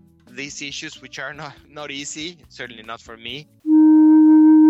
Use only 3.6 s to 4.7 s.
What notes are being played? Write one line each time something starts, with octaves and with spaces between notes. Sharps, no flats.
D#4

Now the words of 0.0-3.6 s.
these issues which are not not easy certainly not for me.